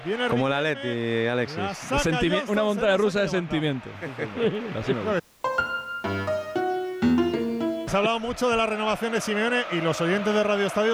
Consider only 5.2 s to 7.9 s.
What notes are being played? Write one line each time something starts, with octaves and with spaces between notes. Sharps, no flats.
C5
F6
G2
D#5
F#4
E2
F4
A#3
E4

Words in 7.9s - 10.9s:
Se ha hablado mucho de la renovación de Simeone y los oyentes de Radio Estadio